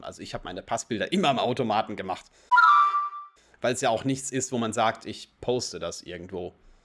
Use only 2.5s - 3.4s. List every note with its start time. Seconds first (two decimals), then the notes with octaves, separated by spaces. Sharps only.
2.52 B5
2.57 F6
2.62 E6
2.67 D6